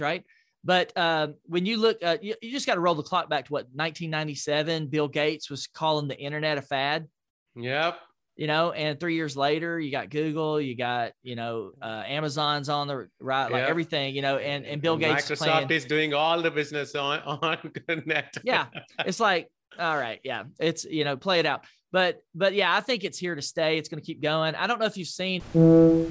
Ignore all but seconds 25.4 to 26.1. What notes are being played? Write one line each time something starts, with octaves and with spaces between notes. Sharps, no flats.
E3